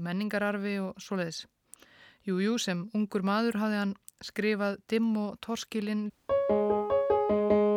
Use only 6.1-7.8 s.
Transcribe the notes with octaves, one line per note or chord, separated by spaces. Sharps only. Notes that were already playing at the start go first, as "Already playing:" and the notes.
C#5
G#3
G#4
C#5
G#4
G#3
G#3